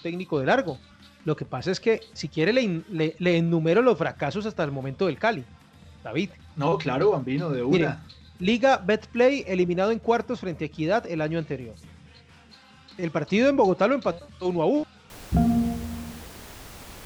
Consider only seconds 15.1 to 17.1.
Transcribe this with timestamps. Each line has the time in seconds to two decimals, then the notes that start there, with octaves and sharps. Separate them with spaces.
15.32 B1 E2 A#3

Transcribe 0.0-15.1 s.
técnico de largo. Lo que pasa es que, si quiere, le, enumero los fracasos hasta el momento del Cali. David. No, claro, Bambino, de una. Liga Betplay eliminado en cuartos frente a Equidad el año anterior. El partido en Bogotá lo empató 1 a 1,